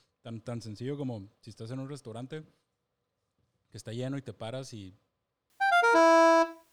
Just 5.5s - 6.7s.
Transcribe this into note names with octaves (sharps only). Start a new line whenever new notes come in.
G5
F5
A#4
E4